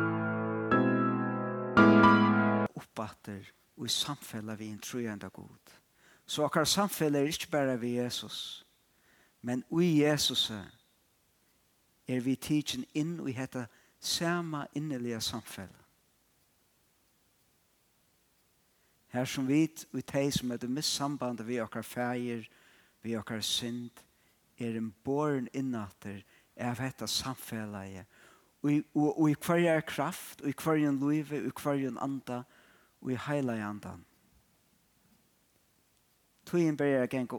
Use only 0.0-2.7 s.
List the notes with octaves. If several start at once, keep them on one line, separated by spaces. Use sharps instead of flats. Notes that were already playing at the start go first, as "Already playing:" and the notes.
Already playing: A2 E3 A3 E4 F6
B2 G#3 C4 E4 E6 G#6
A2 G#3 B3 E4 D6 F6
B5 D6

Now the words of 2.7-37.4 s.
oppatter og i samfellet vi en trojende god. Så akkurat samfellet er ikke bare vi Jesus, men i Jesus er vi tidsen inn og i dette samme innelige samfellet. Her som vi, og de som er det missambandet vi akkurat feir, vi akkurat synd, er en born innater av dette samfellet og i hverjar kraft, og i hverjan løyve, og i hverjan anda, og i heila andan. Tøyen ber jeg genga